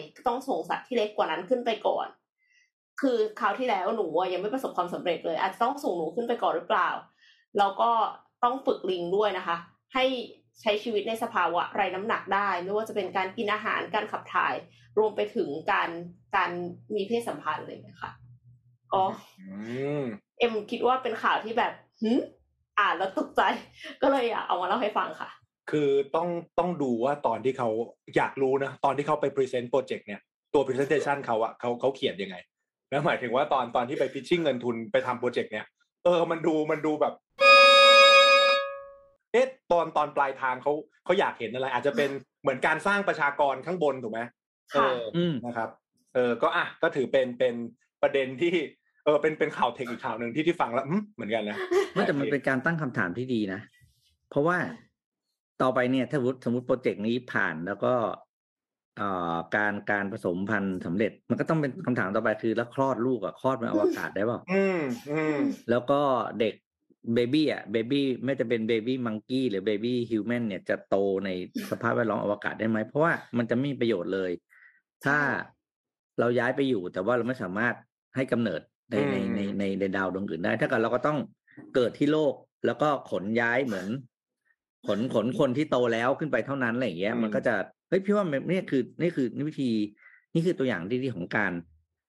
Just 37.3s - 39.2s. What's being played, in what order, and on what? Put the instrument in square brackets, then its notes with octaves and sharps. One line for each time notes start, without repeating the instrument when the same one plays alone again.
[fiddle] C#5 D#6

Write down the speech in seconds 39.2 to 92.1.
เอ๊ะตอนตอนปลายทางเขาเขาอยากเห็นอะไร อาจจะเป็นเหมือนการสร้างประชากรข้างบนถูกไหมเออนะครับเออก็อะก็ถือเป็นเป็นประเด็นที่ เออเป็นเป็นข่าว tech อีกข่าวหนึ่งที่ที่ฟังแล้ว เหมือนกันนะไม่แต่มันเป็นการตั้งคำถามที่ดีนะเพราะว่าต่อไปเนี่ยถ้าสมมติสมมติโปรเจกต์นี้ผ่านแล้วก็อ่าการการผสมพันธุ์สำเร็จ มันก็ต้องเป็นคำถามต่อไปคือแล้วคลอดลูกอะคลอดในอวกาศได้เปล่าอืมอืมแล้วก็เด็ก baby อะ baby ไม่จะเป็น baby monkey หรือ baby human เนี่ยจะโต ในสภาพแวดล้อมอวกาศได้ไหม เพราะว่ามันจะไม่มีประโยชน์เลยถ้าเราย้ายไปอยู่แต่ว่าเราไม่สามารถให้กำเนิดในในในในในดาวดวงอื่นได้ ถ้าเกิดเราก็ต้องเกิดที่โลกแล้วก็ขนย้ายเหมือนขนขนคนที่โตแล้วขึ้นไปเท่านั้นอะไรอย่างเงี้ย มันก็จะเฮ้ยพี่ว่านี่คือนี่คือนี่วิธีนี่คือตัวอย่างที่ดีของการ